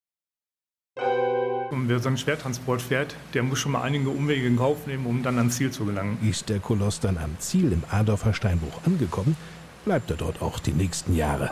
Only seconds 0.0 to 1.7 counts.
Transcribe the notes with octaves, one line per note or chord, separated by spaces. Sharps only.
B2 G4 B4 C5 F#5 G5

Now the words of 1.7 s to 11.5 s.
Und wer so einen Schwertransport fährt, der muss schon mal einige Umwege in Kauf nehmen, um dann ans Ziel zu gelangen. Ist der Koloss dann am Ziel im Adorfer Steinbruch angekommen, bleibt er dort auch die nächsten Jahre.